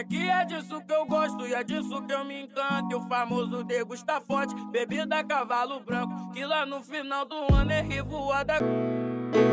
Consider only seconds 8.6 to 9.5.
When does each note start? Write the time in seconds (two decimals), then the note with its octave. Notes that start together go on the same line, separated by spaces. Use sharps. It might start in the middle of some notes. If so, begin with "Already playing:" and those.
Already playing: B2 A3 E4
9.33 B2 A3 E4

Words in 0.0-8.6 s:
aqui é disso que eu gosto e é disso que eu me encanto. E o famoso degusta forte, bebida cavalo branco. Que lá no final do ano é revoada